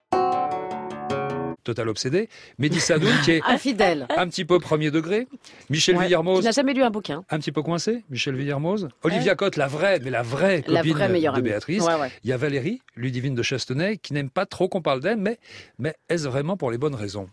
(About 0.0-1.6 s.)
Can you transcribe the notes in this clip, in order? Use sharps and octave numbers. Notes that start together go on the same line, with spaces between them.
C4 F#4
D3
F#3
D2
D2
C#3
E2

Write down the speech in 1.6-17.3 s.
total obsédé, Mehdi Sadoun qui est Infidèle. un petit peu premier degré, Michel Ouais, Villermoz, Qui n'a jamais lu un bouquin. un petit peu coincé, Michel Villermoz, Olivia Cotte, la vraie, mais la vraie La copine vraie meilleure de amie. Béatrice. Ouais, ouais. Il y a Valérie, Ludivine de Chastenay, qui n'aime pas trop qu'on parle d'elle, mais, mais est-ce vraiment pour les bonnes raisons?